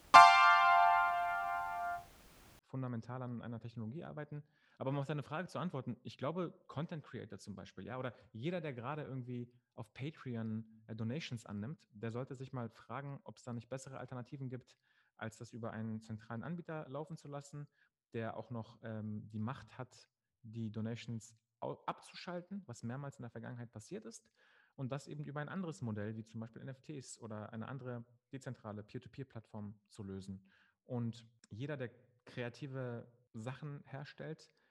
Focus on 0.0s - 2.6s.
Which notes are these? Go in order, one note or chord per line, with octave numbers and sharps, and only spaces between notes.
F5 G5 A5 C6 D6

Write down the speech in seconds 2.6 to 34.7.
fundamental an einer Technologie arbeiten. Aber um auf deine Frage zu antworten, ich glaube, Content Creator zum Beispiel, ja, oder jeder, der gerade irgendwie auf Patreon äh, Donations annimmt, der sollte sich mal fragen, ob es da nicht bessere Alternativen gibt, als das über einen zentralen Anbieter laufen zu lassen, der auch noch ähm, die Macht hat, die Donations abzuschalten, was mehrmals in der Vergangenheit passiert ist und das eben über ein anderes Modell, wie zum Beispiel NFTs oder eine andere dezentrale Peer-to-Peer-Plattform zu lösen. Und jeder, der kreative Sachen herstellt,